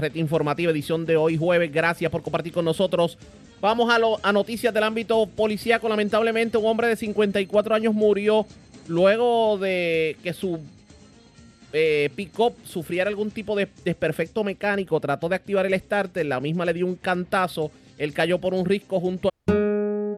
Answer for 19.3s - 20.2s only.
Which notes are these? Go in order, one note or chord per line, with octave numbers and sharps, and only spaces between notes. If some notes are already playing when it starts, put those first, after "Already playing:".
G#3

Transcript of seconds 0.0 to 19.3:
red informativa, edición de hoy jueves. Gracias por compartir con nosotros. Vamos a, lo, a noticias del ámbito policíaco. Lamentablemente, un hombre de 54 años murió luego de que su eh, pick-up sufriera algún tipo de desperfecto mecánico. Trató de activar el starter, la misma le dio un cantazo. Él cayó por un risco junto